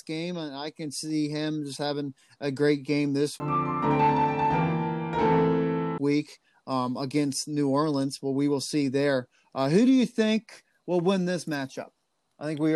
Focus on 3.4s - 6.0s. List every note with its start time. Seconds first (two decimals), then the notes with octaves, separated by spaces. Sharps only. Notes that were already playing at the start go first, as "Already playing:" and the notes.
Already playing: D3 F3 C4 C6 E6
3.48 D6
3.65 C6
3.82 D3 A3 C4 A#5
3.91 G5
3.99 A5
4.07 A#5
4.16 A5
4.28 G5
4.39 A5
4.50 E3 A#3 G5
5.13 A#4
5.19 E3 A3 C4 A4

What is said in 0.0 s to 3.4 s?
game, and I can see him just having a great game this